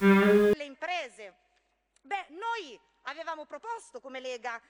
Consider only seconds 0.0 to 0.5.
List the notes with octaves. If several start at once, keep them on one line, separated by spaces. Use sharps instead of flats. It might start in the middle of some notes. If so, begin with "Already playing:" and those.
Already playing: G3
G#3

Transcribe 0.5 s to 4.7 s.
le imprese. Beh, noi avevamo proposto come Lega